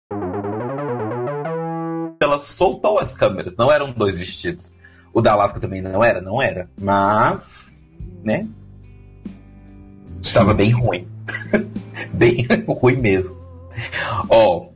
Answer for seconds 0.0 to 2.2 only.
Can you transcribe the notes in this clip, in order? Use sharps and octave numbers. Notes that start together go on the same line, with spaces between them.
G#2
F#2
G#2
G#2
A2
B2
C#3
D3
B2
A2
B2
D3
E3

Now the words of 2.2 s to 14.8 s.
ela soltou as câmeras. Não eram dois vestidos. O da Alaska também não era? Não era. Mas, né? Estava bem ruim. bem ruim mesmo. Ó,